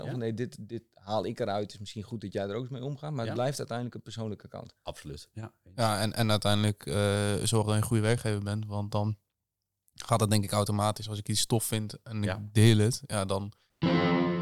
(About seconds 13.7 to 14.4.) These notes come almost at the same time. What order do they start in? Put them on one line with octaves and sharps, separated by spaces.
E3 C4 F3